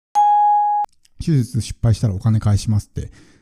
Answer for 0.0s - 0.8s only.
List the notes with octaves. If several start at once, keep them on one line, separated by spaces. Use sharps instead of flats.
G#5